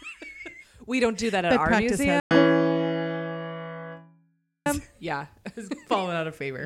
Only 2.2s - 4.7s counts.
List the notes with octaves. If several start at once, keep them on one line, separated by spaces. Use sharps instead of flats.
E3 C#4